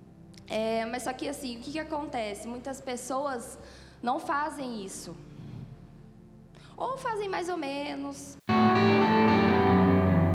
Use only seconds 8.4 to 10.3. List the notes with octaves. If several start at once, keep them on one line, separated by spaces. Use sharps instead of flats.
A2 F#4
A2
G4
D4
A4
A2
F#2 G4
B3
F#2
F#2
E3